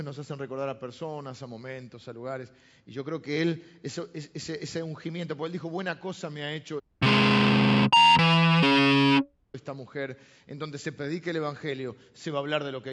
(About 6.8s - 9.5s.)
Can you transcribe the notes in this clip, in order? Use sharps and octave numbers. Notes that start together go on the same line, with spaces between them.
C3 G#3
E2 A#5
E3
C#4 G#4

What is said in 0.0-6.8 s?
nos hacen recordar a personas, a momentos, a lugares. Y yo creo que él, ese, ungimiento, porque él dijo, buena cosa me ha hecho